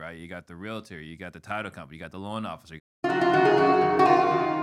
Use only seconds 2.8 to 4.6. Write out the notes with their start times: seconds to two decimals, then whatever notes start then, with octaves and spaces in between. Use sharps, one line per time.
3.04 F4
3.09 F#3 F#4
3.21 F4
3.33 D#3 F#4
3.45 G#4
3.57 F#2 F#4
3.81 D#3
3.99 F#4
4.05 F#2 F4
4.30 D#3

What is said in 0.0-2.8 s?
right? You got the realtor, you got the title company, you got the loan officer, you